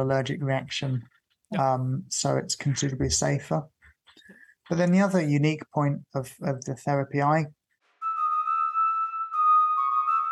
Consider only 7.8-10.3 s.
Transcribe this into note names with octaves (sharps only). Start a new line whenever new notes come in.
E6
D#6
D#6
E6
D#6
C#6
D#6
E6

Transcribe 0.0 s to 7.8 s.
allergic reaction. Um, so it's considerably safer. But then the other unique point of, of the therapy I